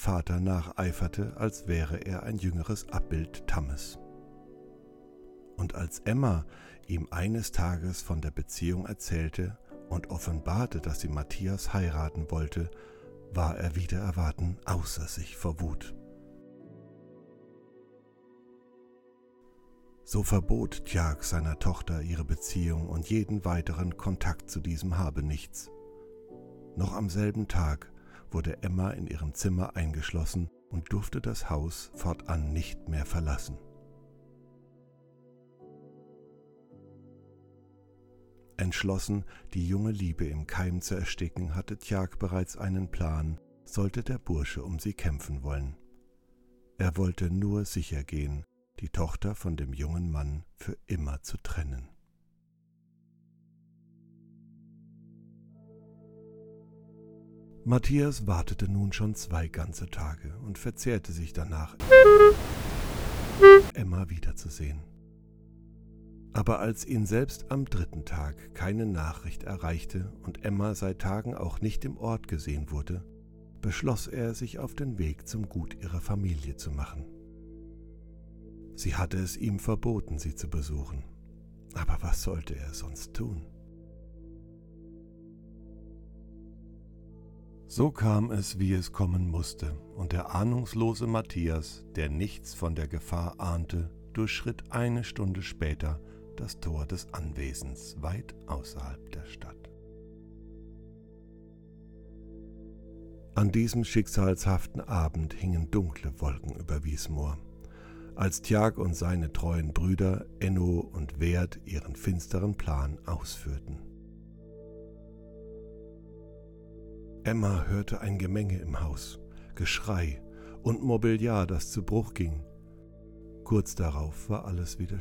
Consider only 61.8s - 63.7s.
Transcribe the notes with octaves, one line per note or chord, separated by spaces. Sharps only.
C5
G#4
G#4
G4